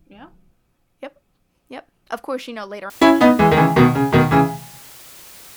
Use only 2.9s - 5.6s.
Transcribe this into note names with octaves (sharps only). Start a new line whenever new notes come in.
C#4 E4
B3 D#4
E3 G#3
D#3
C#3 E3
B2 D#3
C#3
B2 D#3
C#3 E3